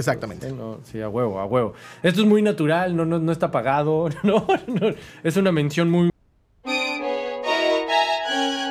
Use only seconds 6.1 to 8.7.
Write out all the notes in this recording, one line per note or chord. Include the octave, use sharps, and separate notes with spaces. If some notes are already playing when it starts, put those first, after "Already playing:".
C4 D4 D#6 D7
B3 G#4 C#5
E4 F#4 A#4 D#5 A#5 C#6
E5 G#5 A#5
C#4 A#4 G5 G#5 F#6 G#6